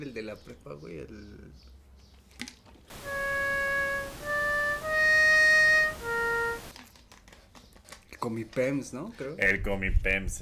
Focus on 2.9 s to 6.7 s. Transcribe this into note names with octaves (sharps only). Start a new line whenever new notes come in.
C#5
D5
D#5
A#4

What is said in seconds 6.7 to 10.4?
El Comipems, ¿no? Creo. el Comipems,